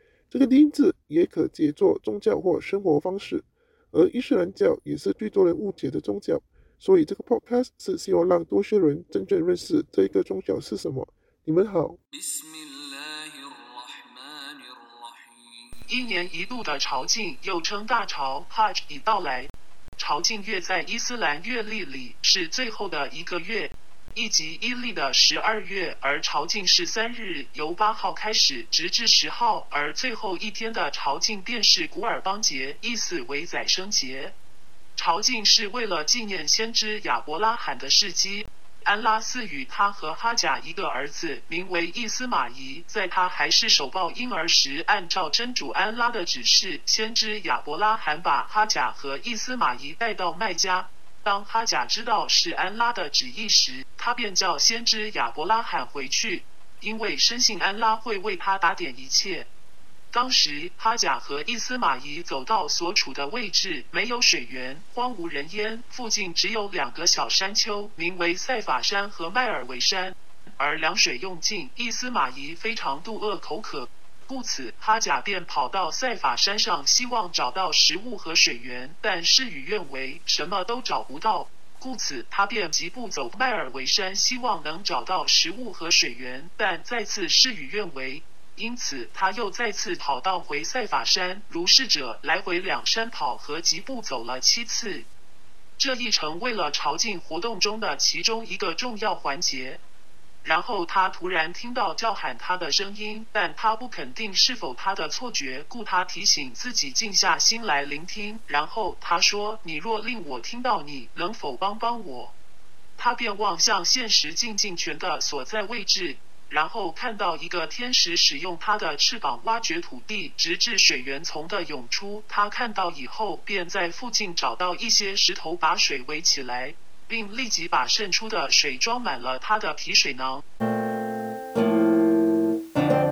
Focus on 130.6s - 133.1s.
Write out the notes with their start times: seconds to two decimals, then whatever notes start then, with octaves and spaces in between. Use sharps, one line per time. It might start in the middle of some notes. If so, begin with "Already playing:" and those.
Already playing: A#2 A3 C4
131.55 A2 F3 A#3
132.75 F2 D3 F3 D4
132.90 C4